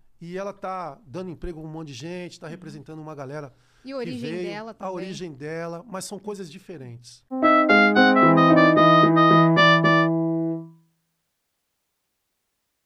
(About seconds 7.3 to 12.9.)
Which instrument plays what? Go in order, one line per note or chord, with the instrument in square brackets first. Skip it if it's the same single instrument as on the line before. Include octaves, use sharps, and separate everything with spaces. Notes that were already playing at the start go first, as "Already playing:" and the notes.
Already playing: [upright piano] C4
[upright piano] D#4 [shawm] E5
[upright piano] G#3 [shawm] F5
[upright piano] C4 [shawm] F#5
[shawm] E5
[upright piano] E3
[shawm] D#5
[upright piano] D#4
[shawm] D5
[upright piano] E3 [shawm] D#5
[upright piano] E3
[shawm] D#5
[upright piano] E3
[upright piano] E3 [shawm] D5
[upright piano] E3 [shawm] D5